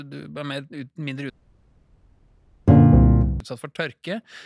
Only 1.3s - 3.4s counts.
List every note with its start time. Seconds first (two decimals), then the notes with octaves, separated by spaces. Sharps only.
2.68 F#2 A#2 D3
2.93 C2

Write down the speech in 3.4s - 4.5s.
utsatt for tørke,